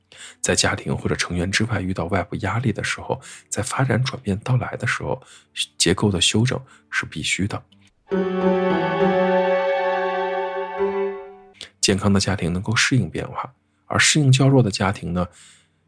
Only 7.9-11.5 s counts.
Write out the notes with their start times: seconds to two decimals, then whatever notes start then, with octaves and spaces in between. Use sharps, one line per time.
8.11 F#3 G4 C#5 F#5 A5
8.41 F#3
8.70 E3
9.00 F#3
10.78 G3